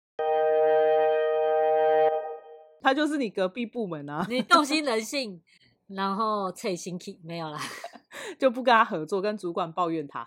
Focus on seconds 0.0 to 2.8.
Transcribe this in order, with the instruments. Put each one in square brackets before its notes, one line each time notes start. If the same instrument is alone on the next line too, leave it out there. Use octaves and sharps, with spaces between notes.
[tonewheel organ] A#4 D#5 G5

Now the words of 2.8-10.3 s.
他就是你隔壁部门啊。你洞悉人性，然后脆心气没有啦，就不跟他合作，跟主管抱怨他。